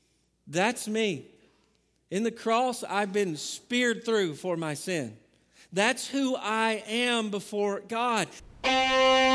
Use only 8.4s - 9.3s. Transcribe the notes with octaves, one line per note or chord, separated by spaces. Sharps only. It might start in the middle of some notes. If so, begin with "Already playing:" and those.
C4